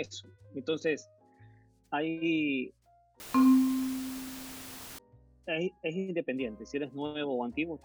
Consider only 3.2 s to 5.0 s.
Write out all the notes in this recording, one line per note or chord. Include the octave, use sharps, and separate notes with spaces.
C4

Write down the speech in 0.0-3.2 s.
eso. Entonces, hay,